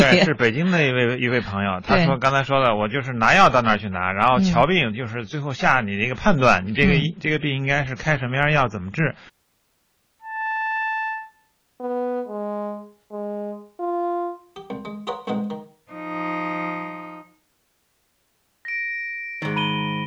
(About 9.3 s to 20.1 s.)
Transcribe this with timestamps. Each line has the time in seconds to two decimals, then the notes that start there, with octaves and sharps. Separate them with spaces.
10.22 A5
11.80 B3
12.28 G#3
13.11 G#3
13.79 F4
14.56 G4
14.70 C2
14.85 G#3
15.07 F4 G#4 A#4 B4 C#5 F#5
15.27 C2 G#2 B2 D#3 G#3 F#5
15.50 D#3
15.91 F3 D#4
18.65 A#6 D7
19.42 G#2 D#3
19.56 B5 D#7 G7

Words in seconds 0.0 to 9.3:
是北京的一位一位朋友，他说刚才说的，我就是拿药到那儿去拿，然后瞧病就是最后下你的一个判断，你这个这个病应该是开什么样药，怎么治，